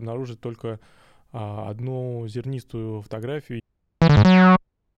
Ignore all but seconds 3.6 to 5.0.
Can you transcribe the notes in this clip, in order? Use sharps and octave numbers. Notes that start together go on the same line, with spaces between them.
E3
D3
G#2
F#3